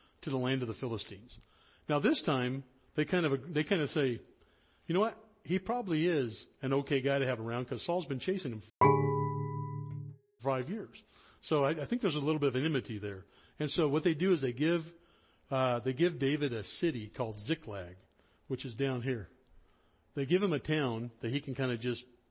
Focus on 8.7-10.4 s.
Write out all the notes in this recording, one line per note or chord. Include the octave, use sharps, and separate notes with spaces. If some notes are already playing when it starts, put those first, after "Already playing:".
A2 D3 G4 G#4 G#5 B5